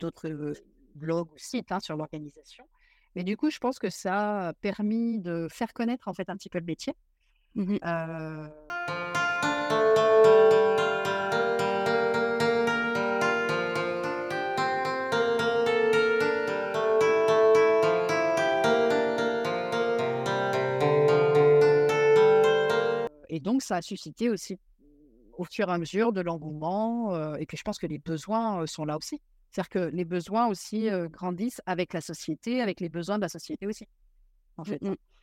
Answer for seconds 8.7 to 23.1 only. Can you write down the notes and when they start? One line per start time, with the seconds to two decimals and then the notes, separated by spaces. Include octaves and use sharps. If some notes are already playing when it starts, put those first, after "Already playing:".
Already playing: F4
8.88 F3
9.15 F4
9.42 D4
9.70 A3
9.96 A3
10.24 G3
10.51 G3
10.78 F4
11.05 G3
11.32 A#3
11.59 G3
11.86 A#3
12.14 A#3
12.40 A#3
12.67 A#4
12.95 G3
13.21 F4
13.49 F3
13.75 F3
14.03 D4
14.30 G4
14.57 C4
14.85 C4
15.12 A#3
15.39 A#3
15.66 A4
15.93 A#4
16.20 D4
16.47 G3
16.74 A3
17.01 E4
17.28 A3
17.55 E4
17.83 F3
18.09 E4
18.37 G4
18.64 A#3
18.90 D4
19.18 A#3
19.45 F3
19.72 A#3
19.99 C3
20.26 G3
20.53 C3
20.80 D3
21.08 F3
21.35 D3
21.61 D4
21.89 A4
22.16 G3
22.44 C5
22.70 A#3